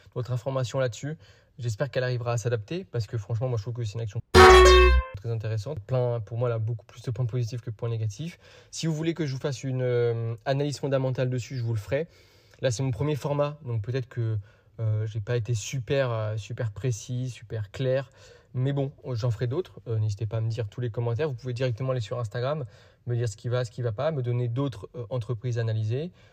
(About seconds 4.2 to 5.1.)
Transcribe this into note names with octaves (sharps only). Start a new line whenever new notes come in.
E2 A3 B3 F#4
B1 C4 E5
C5